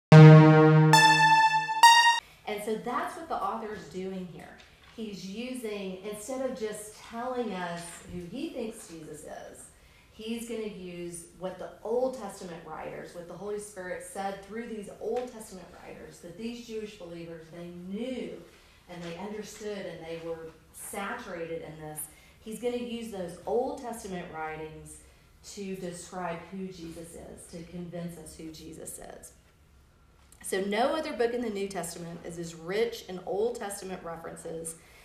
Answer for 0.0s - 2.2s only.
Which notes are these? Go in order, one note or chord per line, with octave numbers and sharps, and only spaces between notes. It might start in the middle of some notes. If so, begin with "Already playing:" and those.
D#3
A5
A#5